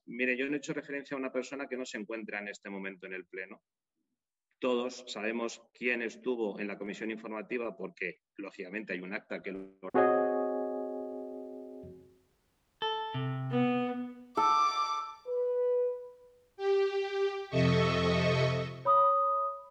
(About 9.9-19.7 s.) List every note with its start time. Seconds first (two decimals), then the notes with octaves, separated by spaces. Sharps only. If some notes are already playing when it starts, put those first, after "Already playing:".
9.94 C4 F#4 G#4 C#5 D#5 G#5
12.82 A4
13.14 C3
13.50 B3
14.37 A4 D6
15.27 B4
16.57 G4
17.50 F2 C3 A4 D#5 E5 C#6
18.85 C#5 B5 D#6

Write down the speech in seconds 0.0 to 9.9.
Mire, yo no he hecho referencia a una persona que no se encuentra en este momento en el Pleno. Todos sabemos quién estuvo en la comisión informativa porque, lógicamente, hay un acta que lo